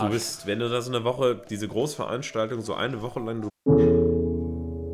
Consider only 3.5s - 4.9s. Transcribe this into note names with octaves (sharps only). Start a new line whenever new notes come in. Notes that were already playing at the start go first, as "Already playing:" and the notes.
E2 E3 C#4 A4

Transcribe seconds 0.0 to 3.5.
Du bist, wenn du da so eine Woche, diese Großveranstaltung, so eine Woche lang, du